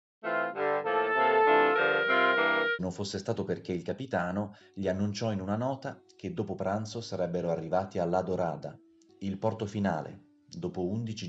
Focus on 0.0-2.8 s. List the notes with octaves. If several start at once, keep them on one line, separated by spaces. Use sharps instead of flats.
E3 A3 C4 F4
G2 D3 G3
A2 F3 A#3 A4
C3 E3 A#3
C3 E3 A3 D4 F4
G2 D3 F3 A#4
C3 G3 C4 F4
G2 E3 A#3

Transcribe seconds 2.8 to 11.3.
non fosse stato perché il capitano gli annunciò in una nota che dopo pranzo sarebbero arrivati a La Dorada, il porto finale, dopo undici